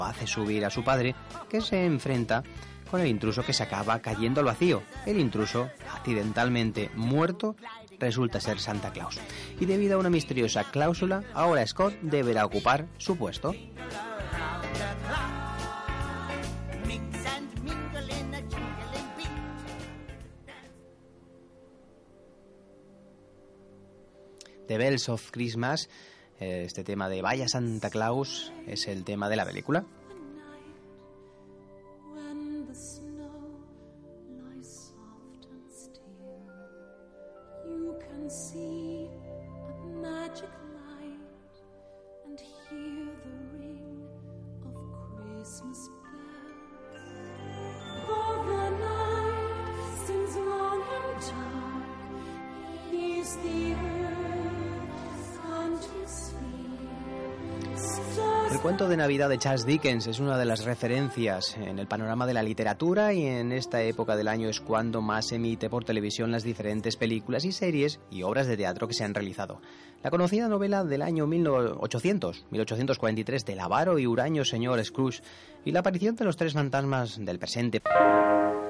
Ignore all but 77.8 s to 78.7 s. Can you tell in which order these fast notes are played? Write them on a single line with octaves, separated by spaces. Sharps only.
D#5 F5 C5 D#4 G#4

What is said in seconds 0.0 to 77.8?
hace subir a su padre, que se enfrenta con el intruso que se acaba cayendo al vacío. El intruso, accidentalmente muerto, resulta ser Santa Claus. Y debido a una misteriosa cláusula, ahora Scott deberá ocupar su puesto. The Bells of Christmas, eh, este tema de Vaya Santa Claus, es el tema de la película. Cuento de Navidad de Charles Dickens es una de las referencias en el panorama de la literatura y en esta época del año es cuando más se emite por televisión las diferentes películas y series y obras de teatro que se han realizado. La conocida novela del año 1800, 1843 del avaro y huraño señor Scrooge y la aparición de los tres fantasmas del presente,